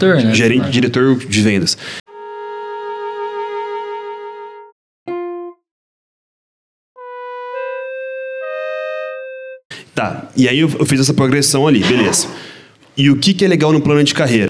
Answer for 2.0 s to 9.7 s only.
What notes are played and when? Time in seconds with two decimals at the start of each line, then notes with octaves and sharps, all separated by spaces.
2.12 G#4 A#4
5.08 F4
6.99 B4
7.52 C5
8.44 D#5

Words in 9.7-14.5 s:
Tá. E aí eu, eu fiz essa progressão ali, beleza. E o que, que é legal no plano de carreira?